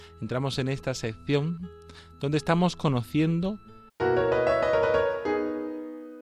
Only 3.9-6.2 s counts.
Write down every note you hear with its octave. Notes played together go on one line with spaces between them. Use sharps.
B2 A#3 E4 F#4 A#4
A#4 C#5
B4 D#5
C#5 E5
B4 D#5
A#4 C#5
B4 D#5
A#4 C#5
B3 D#4 G#4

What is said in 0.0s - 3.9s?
entramos en esta sección donde estamos conociendo